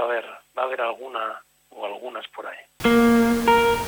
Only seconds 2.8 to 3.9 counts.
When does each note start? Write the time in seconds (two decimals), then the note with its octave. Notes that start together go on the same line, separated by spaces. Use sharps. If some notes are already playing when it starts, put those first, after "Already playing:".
2.85 A#3
3.48 A#4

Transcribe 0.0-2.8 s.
a haber, va a haber alguna o algunas por ahí.